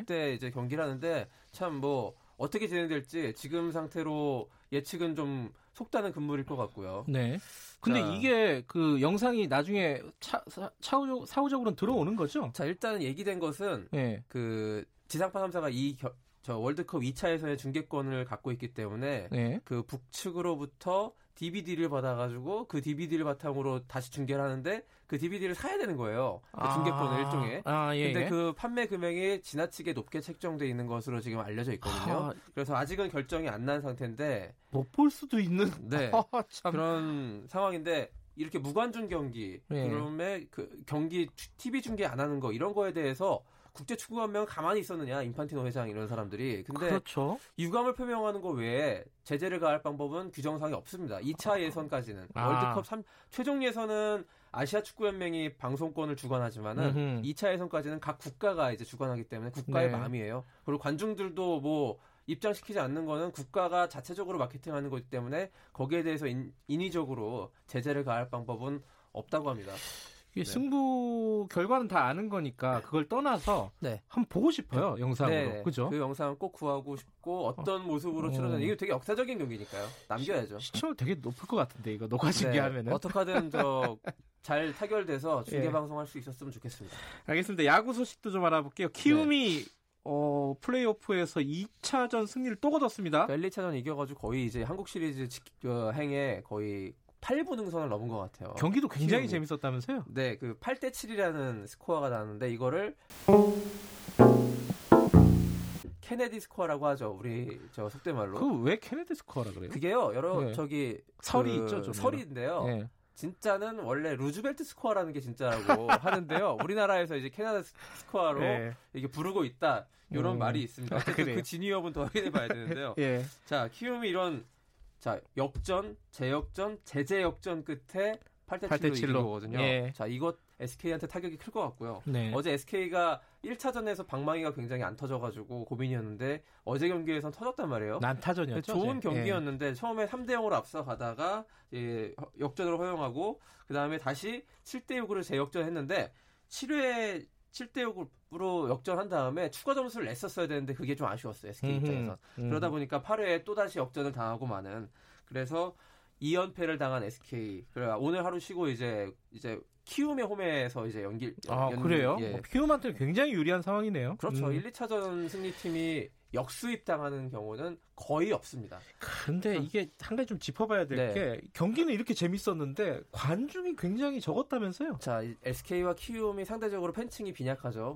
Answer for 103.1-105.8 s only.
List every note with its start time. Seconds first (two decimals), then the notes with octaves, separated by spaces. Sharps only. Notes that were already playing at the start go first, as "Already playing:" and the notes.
103.28 G3 G#3
104.19 B2 A3 C#4 F4 G4
104.92 A#3 C4 E4 F4 A4
105.14 A#1 F2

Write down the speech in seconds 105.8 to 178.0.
케네디 스코어라고 하죠. 우리 저 속된 말로. 그 왜 케네디 스코어라 그래요? 그게요. 여러 네. 저기 설이 그 있죠, 좀 설인데요. 네. 진짜는 원래 루즈벨트 스코어라는 게 진짜라고 하는데요. 우리나라에서 이제 케네디 스코어로 네. 이게 부르고 있다. 이런 음. 말이 있습니다. 아, 어쨌든 아, 그 진위 여부는 더 확인해 봐야 되는데요. 예. 자, 키움이 이런 자, 역전, 재역전, 재재역전 끝에 8대 7로, 8대 7로. 이긴 거거든요. 예. 자, 이것 SK한테 타격이 클 것 같고요. 네. 어제 SK가 1차전에서 방망이가 굉장히 안 터져가지고 고민이었는데 어제 경기에선 터졌단 말이에요. 난타전이었죠. 좋은 예. 경기였는데 예. 처음에 3대 0으로 앞서가다가 예, 역전을 허용하고 그 다음에 다시 7대 6으로 재역전했는데 7회 7대 6으로 역전한 다음에 추가 점수를 냈었어야 되는데 그게 좀 아쉬웠어요. SK 입장에서. 음. 그러다 보니까 8회에 또 다시 역전을 당하고 마는 그래서 2연패를 당한 SK. 그래 오늘 하루 쉬고 이제 이제 키움의 홈에서 이제 연기 아 연, 그래요? 예. 뭐 키움한테 굉장히 유리한 상황이네요. 그렇죠. 음. 1, 2차전 승리팀이 역수입 당하는 경우는 거의 없습니다. 근데 이게 한 가지 좀 짚어봐야 될게 네. 경기는 이렇게 재밌었는데 관중이 굉장히 적었다면서요? 자 SK와 키움이 상대적으로 팬층이 빈약하죠.